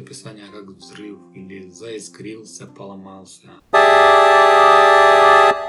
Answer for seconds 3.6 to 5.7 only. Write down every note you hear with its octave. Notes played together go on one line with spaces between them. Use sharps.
G4 G#4 D5 E5 A5 D#6